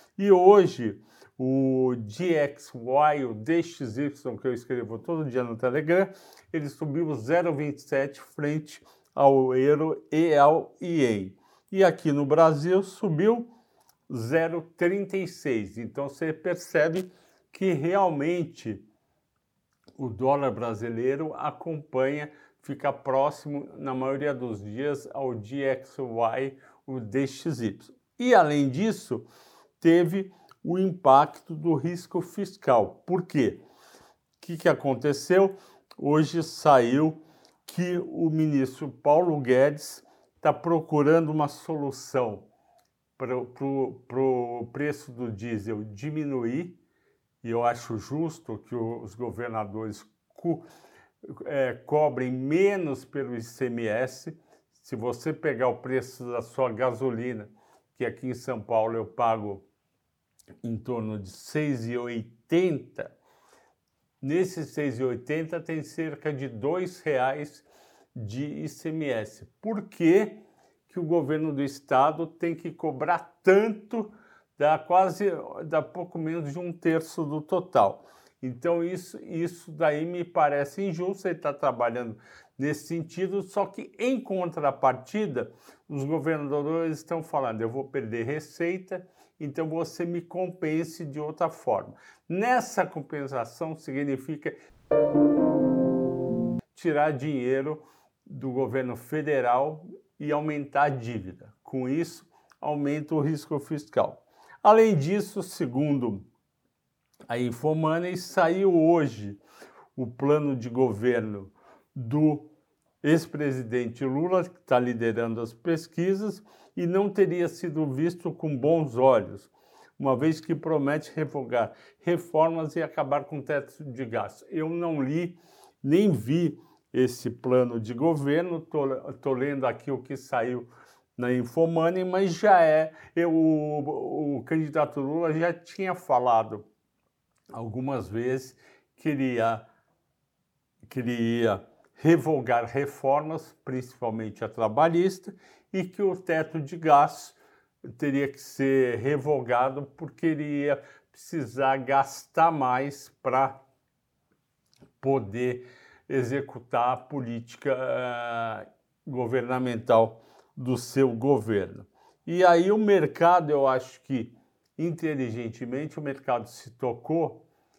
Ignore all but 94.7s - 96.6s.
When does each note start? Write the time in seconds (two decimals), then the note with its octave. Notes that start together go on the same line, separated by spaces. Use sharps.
94.91 D3 A#4 D5
95.13 D3 D4 F4
95.36 F3 C4 D#4
95.60 C3 C4
95.84 C3
96.05 F3
96.29 A#2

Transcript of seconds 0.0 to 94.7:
E hoje o DXY, o DXY, que eu escrevo todo dia no Telegram, ele subiu 0,27 frente ao euro e ao IEM. E aqui no Brasil subiu 0,36. Então você percebe que realmente o dólar brasileiro acompanha, fica próximo na maioria dos dias ao DXY, o DXY. E além disso, teve o impacto do risco fiscal. Por quê? O que, que aconteceu? Hoje saiu que o ministro Paulo Guedes está procurando uma solução para o preço do diesel diminuir, e eu acho justo que os governadores co, é, cobrem menos pelo ICMS. Se você pegar o preço da sua gasolina, que aqui em São Paulo eu pago em torno de 6,80. Nesses 6,80 tem cerca de R$ reais de ICMS. Por que, que o governo do estado tem que cobrar tanto, dá quase, dá pouco menos de um terço do total? Então isso, isso daí me parece injusto, ele está trabalhando nesse sentido, só que em contrapartida, os governadores estão falando, eu vou perder receita, então você me compense de outra forma. Nessa compensação significa